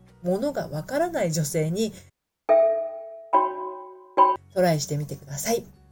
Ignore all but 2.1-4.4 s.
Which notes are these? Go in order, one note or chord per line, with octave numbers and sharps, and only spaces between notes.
A4 E5 G5
F#4 C#5 G5 B5
F#4 C#5 G5 B5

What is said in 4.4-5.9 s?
トライしてみてください。